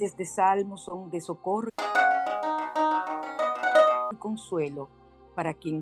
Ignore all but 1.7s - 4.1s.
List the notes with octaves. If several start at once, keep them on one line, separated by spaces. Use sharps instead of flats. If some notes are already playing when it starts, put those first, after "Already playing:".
G#3 G#4
C#3 F#5
C#4
G#3
D#4
B2
D#4
F#3
D#3
C#4
B3 D#5
B2
F#5
B3 D#5
B2